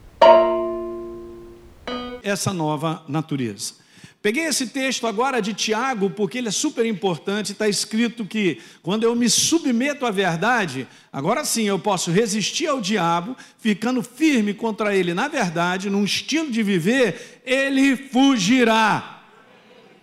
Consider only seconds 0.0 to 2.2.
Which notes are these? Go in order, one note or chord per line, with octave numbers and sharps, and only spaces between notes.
A#3 F4 E5 A#5 B5
B3